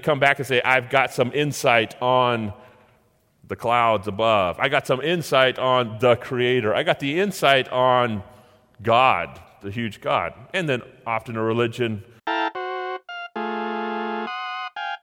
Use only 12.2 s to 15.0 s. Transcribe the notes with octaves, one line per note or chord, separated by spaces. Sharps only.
E4 A4 F5 G5 A5 A#5
F#4 C5
F5
A3 F4 G#4
F#5 C6 D#6
F5 G5 G#5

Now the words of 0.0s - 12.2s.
come back and say, I've got some insight on the clouds above. I got some insight on the Creator. I got the insight on God, the huge God. And then often a religion